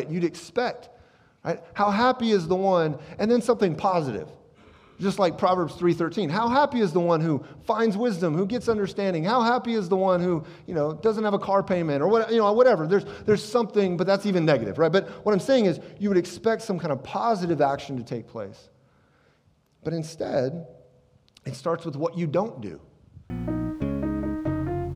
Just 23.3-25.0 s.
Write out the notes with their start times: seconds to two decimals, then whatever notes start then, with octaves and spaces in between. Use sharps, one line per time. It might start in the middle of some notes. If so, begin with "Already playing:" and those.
Already playing: A#1 A#2 F3 B3
23.48 D#4
23.80 C#2 C#3 G#3 C#4
24.03 D#4
24.23 D#4
24.45 F1 F2 C#3 D#4
24.67 F4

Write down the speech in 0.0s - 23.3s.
it, you'd expect, right? How happy is the one, and then something positive. Just like Proverbs 3:13. How happy is the one who finds wisdom, who gets understanding? How happy is the one who, you know, doesn't have a car payment or what, you know, whatever. There's there's something, but that's even negative, right? But what I'm saying is you would expect some kind of positive action to take place. But instead, it starts with what you don't do.